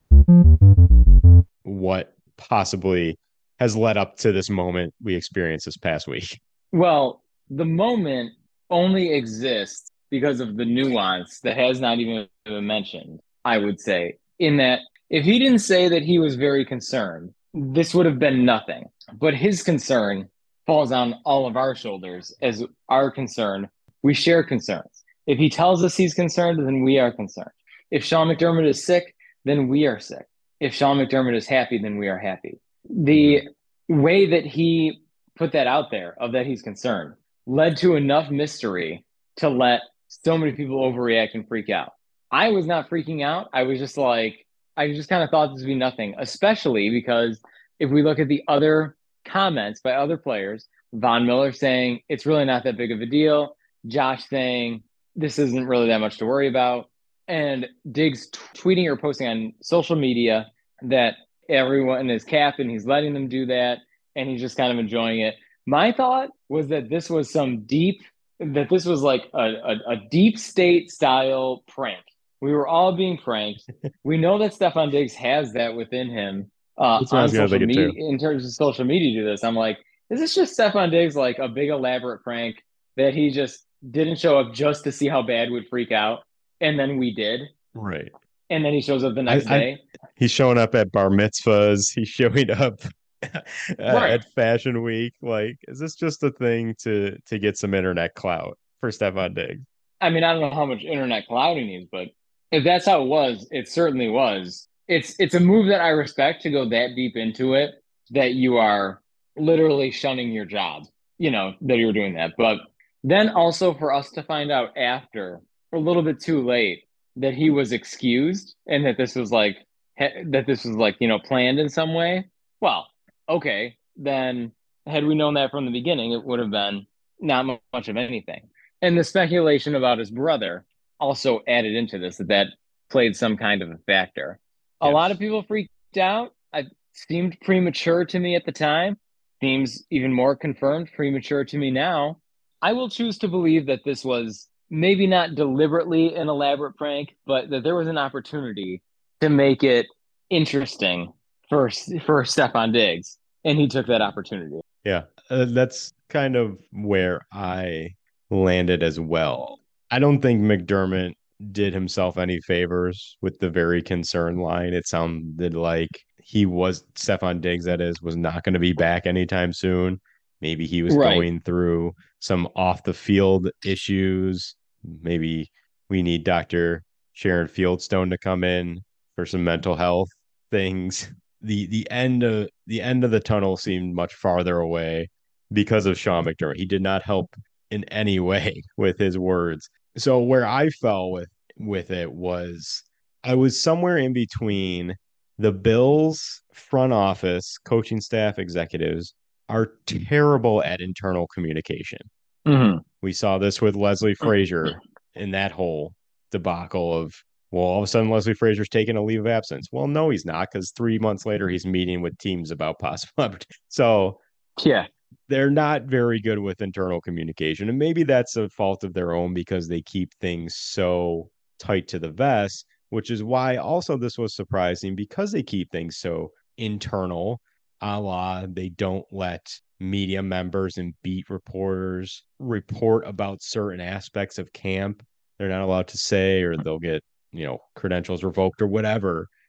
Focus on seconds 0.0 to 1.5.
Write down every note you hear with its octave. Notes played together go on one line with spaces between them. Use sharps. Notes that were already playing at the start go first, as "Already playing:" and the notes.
C#2
F3
D#2
G2
F2
A#1
F#1
F2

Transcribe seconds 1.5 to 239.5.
what possibly has led up to this moment we experienced this past week. Well, the moment only exists because of the nuance that has not even been mentioned, I would say, in that if he didn't say that he was very concerned, this would have been nothing. But his concern falls on all of our shoulders as our concern. We share concerns. If he tells us he's concerned, then we are concerned. If Sean McDermott is sick, then we are sick. If Sean McDermott is happy, then we are happy. The mm-hmm. way that he put that out there of that he's concerned led to enough mystery to let so many people overreact and freak out. I was not freaking out. I was just like, I just kind of thought this would be nothing, especially because if we look at the other comments by other players, Von Miller saying it's really not that big of a deal, Josh saying this isn't really that much to worry about, and Diggs t- tweeting or posting on social media that everyone is capped and he's letting them do that and he's just kind of enjoying it. My thought was that this was some deep, that this was like a, a, a deep state style prank. We were all being pranked. we know that Stefon Diggs has that within him uh, That's what I on social media. In terms of social media, do this. I'm like, is this just Stefon Diggs like a big elaborate prank that he just didn't show up just to see how bad we'd freak out, and then we did, Right. and then he shows up the next I- day. He's showing up at bar mitzvahs. He's showing up at, Right. at Fashion Week. Like, is this just a thing to to get some internet clout for Stefon Diggs? I mean, I don't know how much internet cloud he needs, but if that's how it was, it certainly was. It's it's a move that I respect to go that deep into it that you are literally shunning your job, you know, that you're doing that. But then also for us to find out after, a little bit too late, that he was excused and that this was like that this was like, you know, planned in some way. Well, okay, then had we known that from the beginning, it would have been not much of anything. And the speculation about his brother also added into this that that played some kind of a factor. A lot of people freaked out. It seemed premature to me at the time. Seems even more confirmed premature to me now. I will choose to believe that this was maybe not deliberately an elaborate prank, but that there was an opportunity to make it interesting for for Stefon Diggs, and he took that opportunity. Yeah, uh, that's kind of where I landed as well. I don't think McDermott did himself any favors with the very concerned line. It sounded like he was Stefon Diggs, that is, was not going to be back anytime soon. Maybe he was Right. going through some off the field issues. Maybe we need Dr. Sharon Fieldstone to come in for some mental health things. The the end of the end of the tunnel seemed much farther away because of Sean McDermott. He did not help in any way with his words. So where I fell with with it was I was somewhere in between the Bills front office, coaching staff, executives are terrible at internal communication. Mm-hmm. We saw this with Leslie Frazier in that whole debacle of, well, all of a sudden Leslie Frazier's taking a leave of absence. Well, no, he's not, because three months later he's meeting with teams about possible. So Yeah, they're not very good with internal communication. And maybe that's a fault of their own because they keep things so tight to the vest, which is why also this was surprising because they keep things so internal, a la they don't let media members and beat reporters report about certain aspects of camp. They're not allowed to say, or they'll get, you know, credentials revoked or whatever.